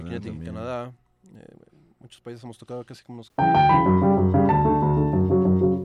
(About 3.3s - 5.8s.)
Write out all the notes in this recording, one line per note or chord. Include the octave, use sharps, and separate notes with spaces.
C#3 E3 G5
D2 G5
C#3 E3 B5
F#2
C#3 G3
F#2
C#3 G3
D2 A5
D3 A3
D2
D3 A3
F#2
C#3 F#3
F#2
C#3 F#3